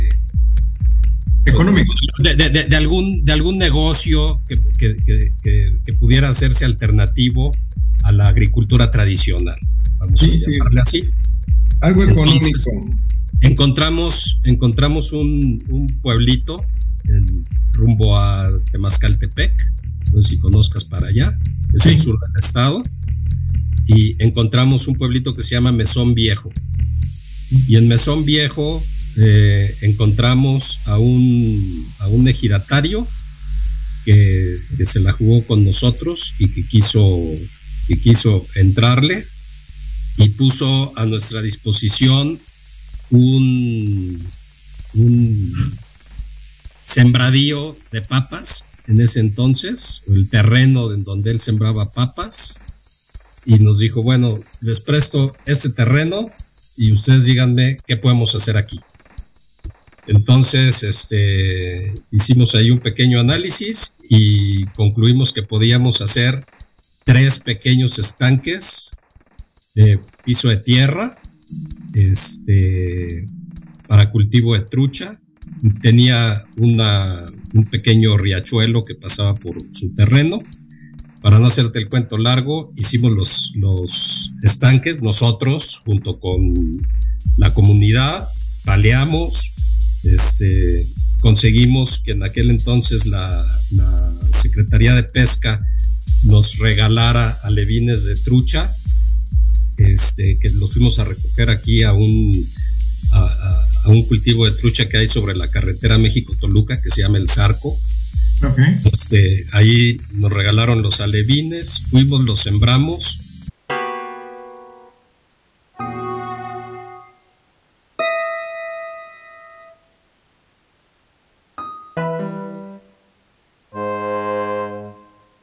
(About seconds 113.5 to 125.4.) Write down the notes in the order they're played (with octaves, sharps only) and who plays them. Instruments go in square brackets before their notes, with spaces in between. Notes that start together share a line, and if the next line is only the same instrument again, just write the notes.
[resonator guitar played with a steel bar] A#3 B3 F#4 G4 B4
[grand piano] E2 A#2 [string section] F#4 [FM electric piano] G5 D#6 C7
[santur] E5 [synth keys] D#6 A#6 B6
[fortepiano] D#6
[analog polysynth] E3 B4 [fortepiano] E5 B5
[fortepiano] G3
[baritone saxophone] G#2 [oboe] C5